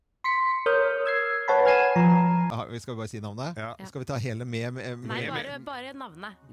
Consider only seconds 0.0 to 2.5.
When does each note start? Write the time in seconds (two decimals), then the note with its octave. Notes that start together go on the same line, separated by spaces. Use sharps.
0.24 C6 B6 C#7
0.66 A#4 C#5 D#6 F6 G6
1.05 E6 G#6 C7
1.48 B4 C#5 F#5 A5 B5
1.65 G#5 F6 G#6 C7 D#7 E7
1.96 F3 A#5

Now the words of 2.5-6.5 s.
vi skal vi bare si navnet. Ja. Skal vi ta hele med, med, med Nei, bare, bare navnet.